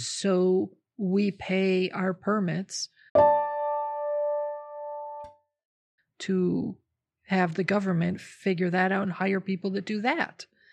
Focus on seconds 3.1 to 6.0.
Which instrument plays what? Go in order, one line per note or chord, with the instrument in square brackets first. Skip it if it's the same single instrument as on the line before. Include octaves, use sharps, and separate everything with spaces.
[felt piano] D5 A5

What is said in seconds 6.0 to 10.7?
to have the government figure that out and hire people that do that.